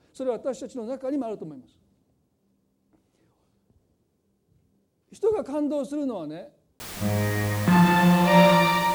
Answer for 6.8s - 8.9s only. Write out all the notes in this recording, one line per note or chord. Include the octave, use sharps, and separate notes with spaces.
G#2
F3 A5
D5 A#5